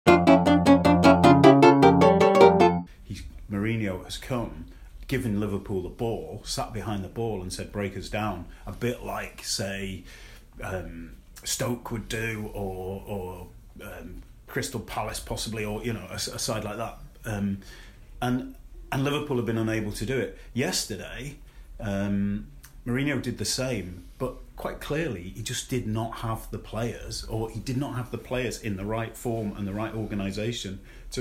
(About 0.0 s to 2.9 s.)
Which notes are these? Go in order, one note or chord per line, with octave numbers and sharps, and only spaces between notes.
F2 D4 F4
F2 C#4 E4
F2 D4
F2 C#4
F2 D4
F2 C#4 E4
C#3 D4 F4
C#3 E4 G4
C#3 F4 A4
F2 G4 A#4
G3 A4 C#5
G3 A4 C#5
C#5
F2 G4 A#4
F2 F4 A4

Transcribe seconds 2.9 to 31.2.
he's, Mourinho has come, given Liverpool the ball, sat behind the ball, and said, break us down. A bit like, say, um, Stoke would do, or, or um, Crystal Palace possibly, or you know, a, a side like that. Um, and and Liverpool have been unable to do it. Yesterday, um, Mourinho did the same, but quite clearly he just did not have the players, or he did not have the players in the right form and the right organisation to